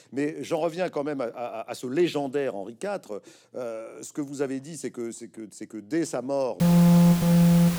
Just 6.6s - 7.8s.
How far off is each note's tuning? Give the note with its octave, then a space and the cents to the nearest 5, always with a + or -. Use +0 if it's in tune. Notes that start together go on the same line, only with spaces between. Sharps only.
F3 -20
F3 -35